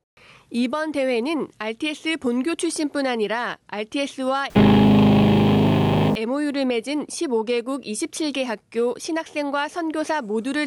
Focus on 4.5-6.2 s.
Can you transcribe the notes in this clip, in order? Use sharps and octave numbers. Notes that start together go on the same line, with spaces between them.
G#1 C3 G#3